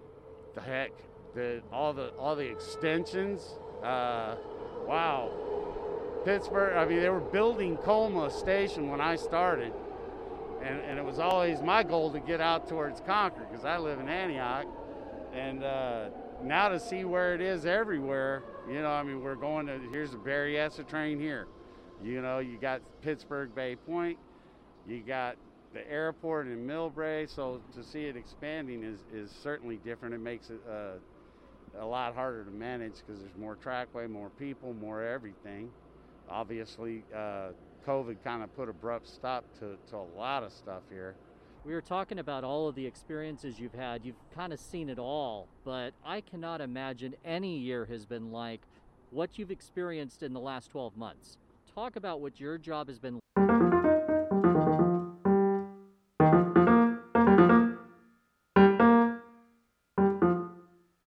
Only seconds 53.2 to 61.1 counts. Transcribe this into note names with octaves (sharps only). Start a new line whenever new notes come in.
G3
A#3
F3
F4
D#4
D#4
G3
F3
D#3
D#3
F3
G3
D#3
F3
F3
A#3
A#3
G3
F3
A#3
G3
A#3
G3
F3